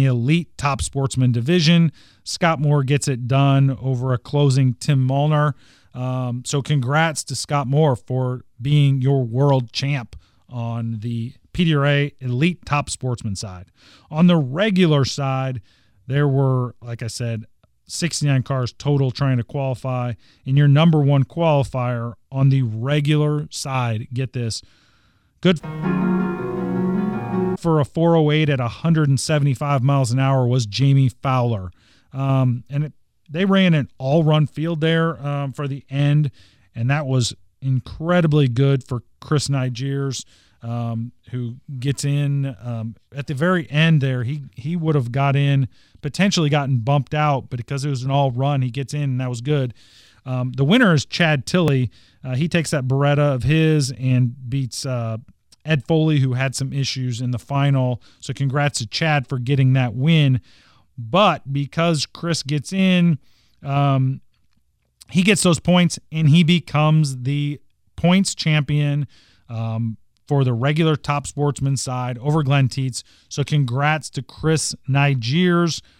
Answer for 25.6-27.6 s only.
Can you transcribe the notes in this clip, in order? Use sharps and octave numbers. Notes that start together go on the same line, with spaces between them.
D#3
F#3 C#4 F4 G#4
A#3
F4 G#4
B2
F#3 C#4
C#3
G#3 B3
A#2
F#3 C#4 F#4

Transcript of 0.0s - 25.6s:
Elite Top Sportsman division. Scott Moore gets it done over a closing Tim Mulner. Um, so, congrats to Scott Moore for being your world champ on the PDRA Elite Top Sportsman side. On the regular side, there were, like I said, 69 cars total trying to qualify. And your number one qualifier on the regular side, get this, good